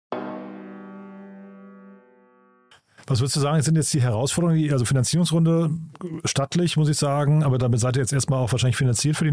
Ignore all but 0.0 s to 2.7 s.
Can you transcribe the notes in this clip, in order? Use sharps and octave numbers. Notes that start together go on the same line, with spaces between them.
B2 D#3 G3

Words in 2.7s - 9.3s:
Was würdest du sagen, sind jetzt die Herausforderungen, also Finanzierungsrunde stattlich, muss ich sagen, aber damit seid ihr jetzt erstmal auch wahrscheinlich finanziert für die